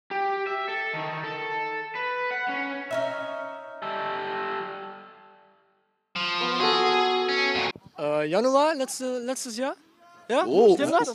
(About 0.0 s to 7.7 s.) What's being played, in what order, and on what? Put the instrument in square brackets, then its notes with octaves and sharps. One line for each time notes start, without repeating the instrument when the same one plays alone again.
[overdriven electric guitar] G4
E5
A4
D#3
A4
B4
F#5
C#4
[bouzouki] C#4 D#4 E5
[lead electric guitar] G3 A4
F3
[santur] B3
[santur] F#4 A4 [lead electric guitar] G#4
[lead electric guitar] C#4
[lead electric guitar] F2 A#2 [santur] F#5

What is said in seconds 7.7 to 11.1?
Äh, Januar letzte, letztes Jahr. Ja, Oh, stimmt das?